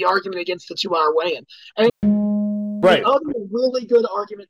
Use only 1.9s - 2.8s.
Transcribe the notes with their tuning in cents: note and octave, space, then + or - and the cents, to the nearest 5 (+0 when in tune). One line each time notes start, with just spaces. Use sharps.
G#3 +0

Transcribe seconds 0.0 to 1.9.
argument against the two hour weigh in. And